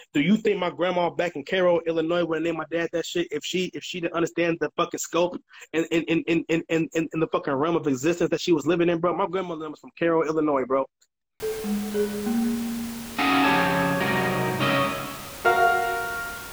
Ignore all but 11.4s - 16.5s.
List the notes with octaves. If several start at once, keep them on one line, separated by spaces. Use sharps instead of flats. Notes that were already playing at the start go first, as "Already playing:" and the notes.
A4
G#3
G#4
A#3
C#4 D#4 F#4 G#4 A4 F5
F2 C#3 F#3 G4 C#5 A5
C2 G#2 F#3 D#4 A#4
G#2 C#3 C#4 A#4 D#5 E5
F#4 A#4 F5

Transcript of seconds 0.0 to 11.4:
Do you think my grandma back in Cairo, Illinois, would have named my dad that shit if she if she didn't understand the fucking scope and in in in in in, in, the fucking realm of existence that she was living in, bro? My grandmother was from Cairo, Illinois, bro.